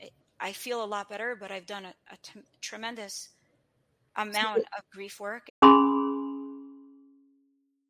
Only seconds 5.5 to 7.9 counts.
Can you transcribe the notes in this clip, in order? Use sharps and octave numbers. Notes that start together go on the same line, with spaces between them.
C#4 G#4 G#5 B5 C6 D#6